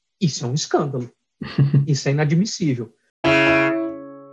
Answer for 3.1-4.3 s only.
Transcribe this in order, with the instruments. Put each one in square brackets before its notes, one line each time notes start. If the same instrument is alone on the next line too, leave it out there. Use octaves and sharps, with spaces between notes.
[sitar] C#3 [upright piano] E4
[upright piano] E4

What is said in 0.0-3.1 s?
isso é um escândalo, isso é inadmissível.